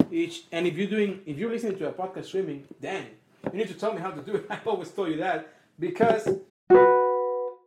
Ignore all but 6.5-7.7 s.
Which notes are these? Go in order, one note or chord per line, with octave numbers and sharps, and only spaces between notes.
F#4 B4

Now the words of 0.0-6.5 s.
each and if you're doing, if you're listening to a podcast swimming, then you need to tell me how to do it. I always tell you that because